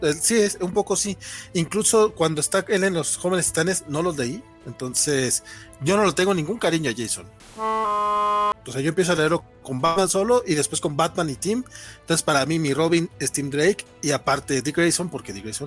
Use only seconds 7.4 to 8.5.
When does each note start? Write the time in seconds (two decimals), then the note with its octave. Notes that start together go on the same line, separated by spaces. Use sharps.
7.58 A3
7.85 G#3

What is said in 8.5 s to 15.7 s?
O sea, yo empiezo a leerlo con Batman solo y después con Batman y Tim. Entonces, para mí, mi Robin es Tim Drake y aparte Dick Grayson, porque Dick Grayson